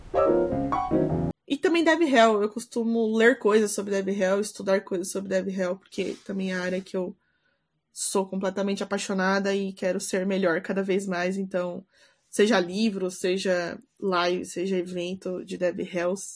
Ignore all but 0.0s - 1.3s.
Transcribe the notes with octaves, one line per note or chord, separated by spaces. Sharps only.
G4 C5 C#5 D#5 D6 E6
F3 B3 D#4 F4 A#4 C#5
C#2 C4
F#5 G5 B5 C#6
D#3 E3 F#3 C4 C#4 E4
B1 E2 C#3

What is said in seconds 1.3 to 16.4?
e também DevRel, eu costumo ler coisas sobre DevRel, estudar coisas sobre DevRel, porque também é a área que eu sou completamente apaixonada e quero ser melhor cada vez mais, então seja livro, seja live, seja evento de DevRel,